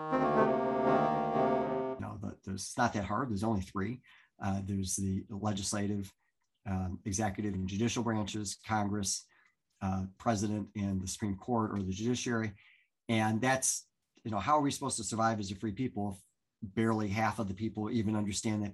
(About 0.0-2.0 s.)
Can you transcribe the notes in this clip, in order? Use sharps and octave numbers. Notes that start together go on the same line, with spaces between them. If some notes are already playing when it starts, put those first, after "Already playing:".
Already playing: D#3
D2 C4
A#3
C3 A3
A#3
D2
D#3
D2
C3
D#2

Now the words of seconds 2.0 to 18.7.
know, the, there's, it's not that hard. There's only three. Uh, there's the legislative, um, executive, and judicial branches, Congress, uh, president, and the Supreme Court or the judiciary. And that's, you know, how are we supposed to survive as a free people if barely half of the people even understand that